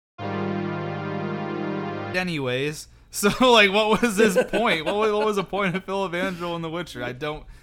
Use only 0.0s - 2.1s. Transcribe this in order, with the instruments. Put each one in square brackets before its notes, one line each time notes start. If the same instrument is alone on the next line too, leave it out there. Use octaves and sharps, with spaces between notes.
[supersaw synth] G#2 D#3 G3 F4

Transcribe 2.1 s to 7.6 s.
anyways. So like, what was his point? what, was, what was the point of Phil Filavandrel in The Witcher? I don't.